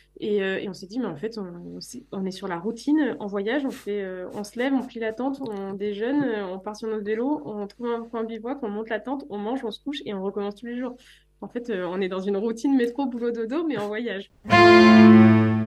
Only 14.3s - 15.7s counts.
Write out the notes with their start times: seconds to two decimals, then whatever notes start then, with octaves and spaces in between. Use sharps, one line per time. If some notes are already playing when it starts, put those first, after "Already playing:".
14.47 A2 A3 F4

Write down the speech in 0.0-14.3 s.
Et, euh, et on s'est dit, mais en fait, on, on, est sur la routine en voyage. On, fait, euh, on se lève, on plie la tente, on déjeune, euh, on part sur notre vélo, on trouve un point bivouac, on monte la tente, on mange, on se couche et on recommence tous les jours. En fait, on est dans une routine métro, boulot, dodo, mais en voyage.